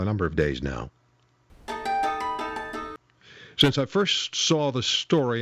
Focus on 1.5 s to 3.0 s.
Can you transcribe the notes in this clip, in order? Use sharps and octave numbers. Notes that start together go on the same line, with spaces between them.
D#4 A4 D#5 A5
G5
D#4 A4 D#5 A5
B5
D#4 A4 D#5 A5
A5
D#4 A4 D#5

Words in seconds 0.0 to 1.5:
number of days now.